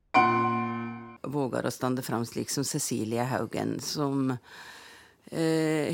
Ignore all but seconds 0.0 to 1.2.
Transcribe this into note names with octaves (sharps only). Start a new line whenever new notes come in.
A#2 F#5 C6 D7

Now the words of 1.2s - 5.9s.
våger å stande fram, slik som Cecilie Haugen, som eh,